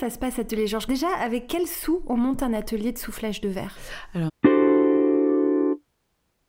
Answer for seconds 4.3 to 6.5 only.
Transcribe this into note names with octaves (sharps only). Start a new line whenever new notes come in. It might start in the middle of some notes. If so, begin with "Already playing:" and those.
D4 E4 F#4 G4 A4 C5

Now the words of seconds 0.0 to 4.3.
ça se passe Atelier Georges? Déjà, avec quels sous on monte un atelier de soufflage de verre? Alors